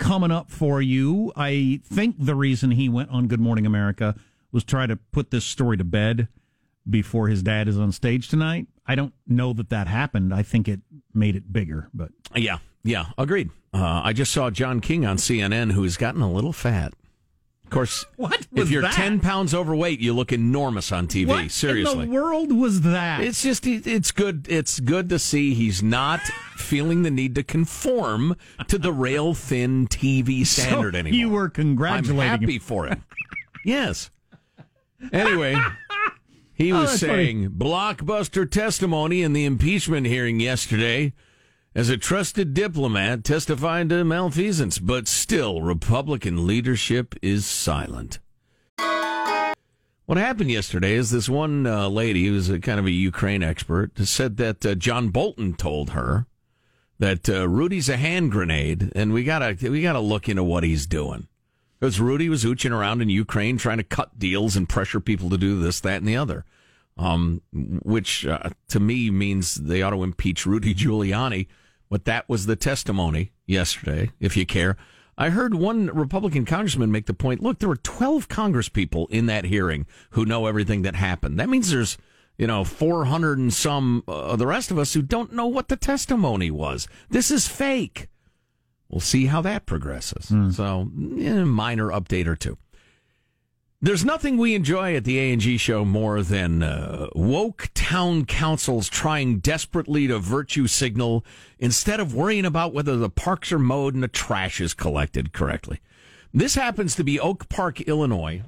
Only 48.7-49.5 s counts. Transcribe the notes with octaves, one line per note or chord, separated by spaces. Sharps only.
E4 B4 D#5 C#6
A5
D#4 G#4 D#5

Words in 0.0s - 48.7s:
coming up for you. I think the reason he went on Good Morning America was try to put this story to bed before his dad is on stage tonight. I don't know that that happened. I think it made it bigger, but Yeah, yeah, agreed. Uh, I just saw John King on CNN, who's gotten a little fat. Of course, What if you're that? ten pounds overweight, you look enormous on TV. what Seriously, in the world was that? it's just it's good. It's good to see he's not feeling the need to conform to the rail thin TV standard So anymore. you were congratulating I'm happy him. for him. yes. Anyway. He Oh, was that's saying blockbuster testimony in the impeachment hearing yesterday as a trusted diplomat testifying to malfeasance, but still Republican leadership is silent.